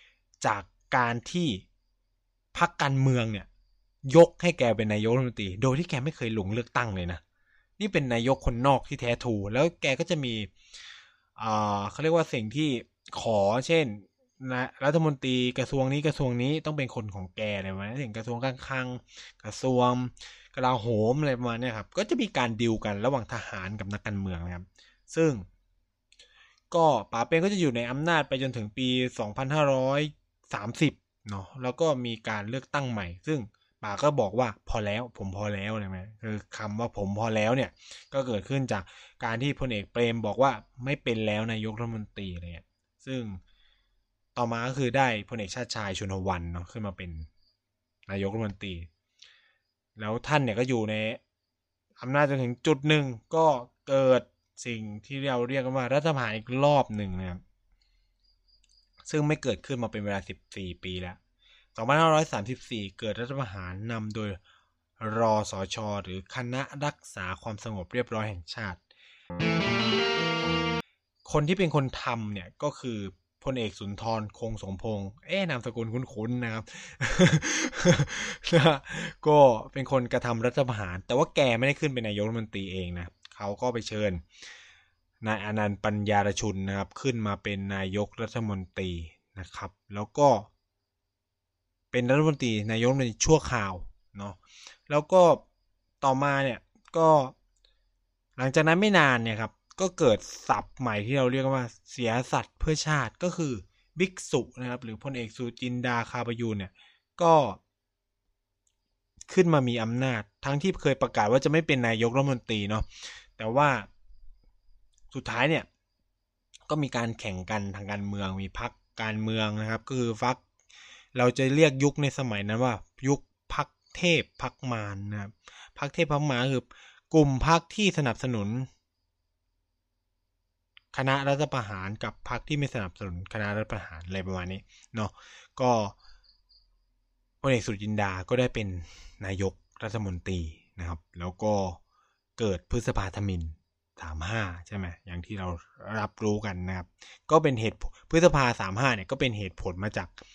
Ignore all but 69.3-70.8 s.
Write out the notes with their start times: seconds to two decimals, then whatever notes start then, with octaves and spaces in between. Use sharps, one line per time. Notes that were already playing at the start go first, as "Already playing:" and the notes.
Already playing: F2
69.40 E3 A3
69.60 G3
69.66 A#2
69.79 A3
69.92 G4
69.98 A#3
70.17 E3
70.43 E2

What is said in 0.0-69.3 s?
จากการที่พรรคการเมืองเนี่ยยกให้แกเป็นนายกรัฐมนตรี โดยที่แกไม่เคยหลงเลือกตั้งเลยนะนี่เป็นนายกคนนอกที่แท้ถูแล้วแกก็จะมีอ่าเขาเรียกว่าสิ่งที่ขอเช่นนะรัฐมนตรีกระทรวงนี้กระทรวงนี้ต้องเป็นคนของแกอะไรประมาณนี้ถึงกระทรวงการคลังกระทรวงกลาโหมอะไรประมาณนี้ครับ ก็จะมีการดิวกันระหว่างทหารกับนักการเมืองนะครับซึ่งก็ป๋าเปงก็จะอยู่ในอำนาจไปจนถึงปี 2530 เนาะแล้วก็มีการเลือกตั้งใหม่ ซึ่ง ป๋าก็บอกว่าพอแล้วผมพอแล้วใช่ไหมคือคำว่าผมพอแล้วเนี่ยก็เกิดขึ้นจากการที่พลเอกเปรมบอกว่าไม่เป็นแล้วนายกรัฐมนตรีอะไรเงี้ยซึ่งต่อมาก็คือได้พลเอกชาติชายชุนวันเนาะขึ้นมาเป็นนายกรัฐมนตรีแล้วท่านเนี่ยก็อยู่ในอำนาจจนถึงจุดหนึ่งก็เกิดสิ่งที่เราเรียกกันว่ารัฐประหารอีกรอบหนึ่งนะครับซึ่งไม่เกิดขึ้นมาเป็นเวลา 14 ปีแล้ว 2534 เกิดรัฐประหารนำโดย รอสอชอหรือคณะรักษาความสงบเรียบร้อยแห่งชาติ